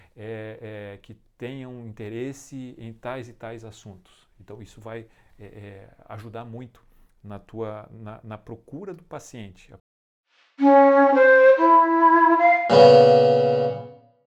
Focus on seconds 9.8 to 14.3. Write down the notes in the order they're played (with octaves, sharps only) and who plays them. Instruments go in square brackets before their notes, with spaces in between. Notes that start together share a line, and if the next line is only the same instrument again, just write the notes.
[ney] C#4
C5
E4
F5
[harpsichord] A#2 C#3 B3